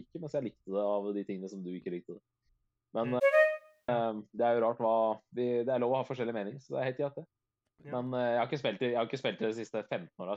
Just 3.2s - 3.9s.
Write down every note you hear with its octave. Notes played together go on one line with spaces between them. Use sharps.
C#5
D#5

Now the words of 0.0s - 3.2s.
ikke, mens jeg likte det av de tingene som du ikke likte. det. Men mm.